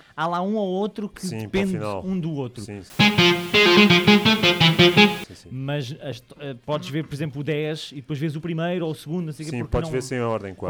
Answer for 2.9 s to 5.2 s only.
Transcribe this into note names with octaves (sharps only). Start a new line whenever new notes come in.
G#3
F3
G#3
F3
G#3
F3
G#3
A3
F3
E3
F3
G#3